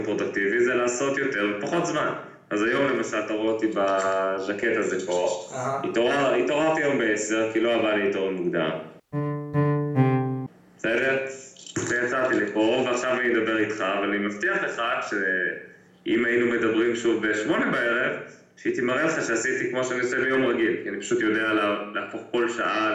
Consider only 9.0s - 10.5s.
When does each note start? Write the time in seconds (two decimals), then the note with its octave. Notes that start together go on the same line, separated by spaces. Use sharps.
9.13 D3
9.54 D3
9.96 C3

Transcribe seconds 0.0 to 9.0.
פרודוקטיבי? זה לעשות יותר בפחות זמן. אז היום למשל אתה רואה אותי בז'קט הזה פה, התעוררתי היום ב-10 כי לא בא לי להתעורר מוקדם,